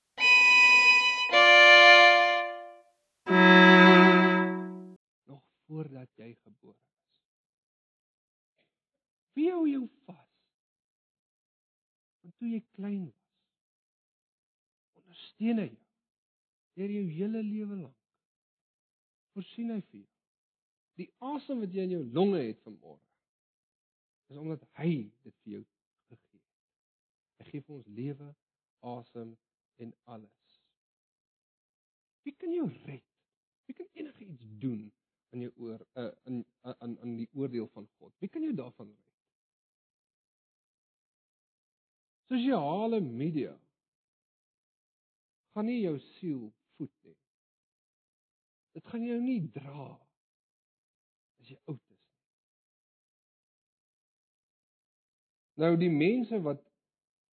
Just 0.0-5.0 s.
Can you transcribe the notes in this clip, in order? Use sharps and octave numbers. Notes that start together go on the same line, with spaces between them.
B5 D#7
F4 D5
F#3 E4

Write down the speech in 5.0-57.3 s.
nog voordat jy gebore is? Wie hou jou vas? Want toe jy klein was, ondersteun hy jou deur jou hele lewe lank. Voorsien hy vir jou. Die asem wat jy in jou longe het vanmôre is omdat hy dit vir jou gegee het. Hy gee vir ons lewe, asem en alles. Wie kan jou red? Wie kan enigiets doen in jou oor uh, in aan aan die oordeel van God? Wie kan jou daarvan red? Sosiale media gaan nie jou siel voed nie. Dit gaan jou nie dra as jy oud is nie. Nou die mense wat